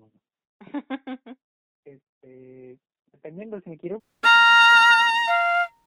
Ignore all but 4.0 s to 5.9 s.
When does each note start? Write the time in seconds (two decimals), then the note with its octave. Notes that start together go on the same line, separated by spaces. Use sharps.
4.24 A#5 F6
5.28 F5